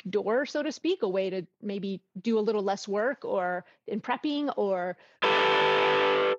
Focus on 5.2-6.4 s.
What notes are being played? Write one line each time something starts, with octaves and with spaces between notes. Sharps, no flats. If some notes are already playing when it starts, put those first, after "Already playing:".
G4 A4 B4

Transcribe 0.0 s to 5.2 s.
door, so to speak, a way to maybe do a little less work or in prepping, or